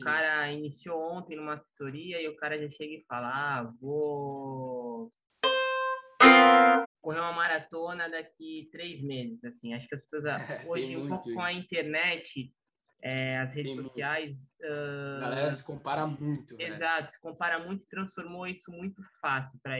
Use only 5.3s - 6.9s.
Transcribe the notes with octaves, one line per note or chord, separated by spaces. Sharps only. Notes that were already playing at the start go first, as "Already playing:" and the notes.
C5
B3 C4 F4 A#4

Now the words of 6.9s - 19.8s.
correr uma maratona daqui três meses, assim. Acho que as pessoas, hoje, um pouco isso. com a internet, é, as redes Tem sociais... Uh... A galera se compara muito, Exato, se compara muito e transformou isso muito fácil para